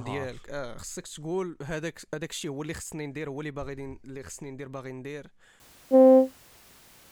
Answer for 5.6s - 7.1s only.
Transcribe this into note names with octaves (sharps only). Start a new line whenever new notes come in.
C4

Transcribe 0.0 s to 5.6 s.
ديالك. آه خصك تقول هذاك هذاك الشيء هو اللي خصني ندير هو اللي باغي اللي خصني ندير باغي ندير.